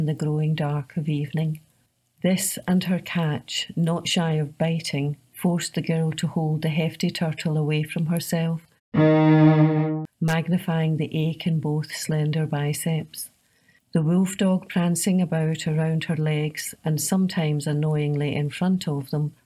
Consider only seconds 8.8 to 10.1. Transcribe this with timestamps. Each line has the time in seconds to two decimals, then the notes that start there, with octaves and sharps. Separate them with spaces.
8.96 D#3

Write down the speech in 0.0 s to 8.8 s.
the growing dark of evening. This and her catch, not shy of biting, forced the girl to hold the hefty turtle away from herself,